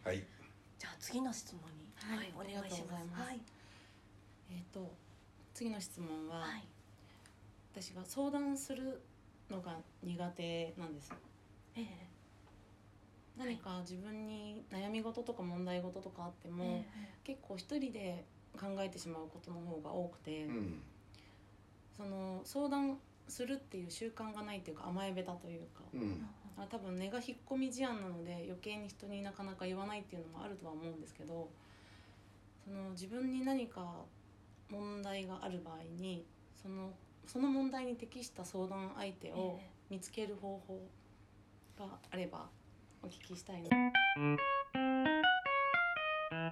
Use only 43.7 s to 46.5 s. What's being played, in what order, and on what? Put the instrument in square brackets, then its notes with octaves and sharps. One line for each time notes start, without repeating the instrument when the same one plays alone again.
[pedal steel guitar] B3
G5
D3
C#5
C4
D#4
F#5
C#5
F5
D#5
E3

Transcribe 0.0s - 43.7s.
はい、じゃあ次の質問にはい。お願いします。はい。えっ、と次の質問は、はい。私が相談するのが苦手なんです。ええ何か自分に悩み事とか問題事とかあっても、え結構一人で考えてしまうことの方が多くて、うん。その相談するっていう習慣がないっていうか甘え下手というか、うん。あ多分根が引っ込み思案なので余計に人になかなか言わないっていうのもあるとは思うんですけどその自分に何か問題がある場合にそのその問題に適した相談相手をえ。見つける方法があればお聞きしたいな。